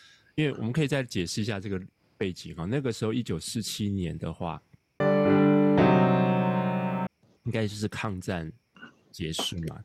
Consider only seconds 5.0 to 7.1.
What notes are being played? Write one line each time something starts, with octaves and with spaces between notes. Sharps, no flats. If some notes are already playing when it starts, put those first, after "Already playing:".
Already playing: D3 G3 D4 D5
D3 G3 D4
C3 F#3 C4 D#4